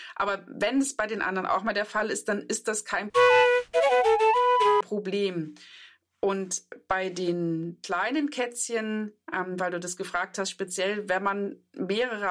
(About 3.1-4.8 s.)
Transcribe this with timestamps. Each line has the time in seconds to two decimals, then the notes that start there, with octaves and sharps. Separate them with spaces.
3.15 B4 C#6
3.30 A5
3.74 B4 E5
3.82 C#5
3.85 G#5
3.90 B4 F#5
4.04 A4 G#5
4.19 A4 A5
4.34 B4 B5
4.60 A4
4.64 G#4